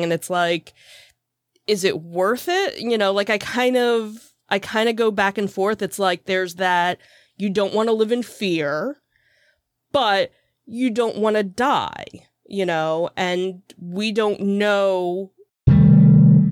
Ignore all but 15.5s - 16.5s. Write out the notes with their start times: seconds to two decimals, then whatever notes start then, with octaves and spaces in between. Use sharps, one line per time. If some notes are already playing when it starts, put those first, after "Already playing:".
15.67 C3 D#3 G3 A3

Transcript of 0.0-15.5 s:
And it's like, is it worth it? You know, like I kind of, I kind of go back and forth. It's like there's that you don't want to live in fear, but you don't want to die, you know, and we don't know